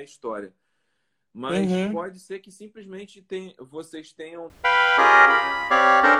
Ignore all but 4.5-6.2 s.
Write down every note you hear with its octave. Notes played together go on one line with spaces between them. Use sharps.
B4 F5 G5 B5
C#4 F4 G4 G#4 A#4 D#5
B5
C4 G4 C#5 D5 F5
C#4 D4 A4 A#4 C5